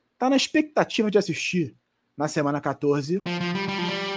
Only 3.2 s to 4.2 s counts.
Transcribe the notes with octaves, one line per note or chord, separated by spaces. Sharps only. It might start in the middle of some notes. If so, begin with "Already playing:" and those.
F3
F3
G3
G3
F3
G3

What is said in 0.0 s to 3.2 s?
tá na expectativa de assistir na semana 14.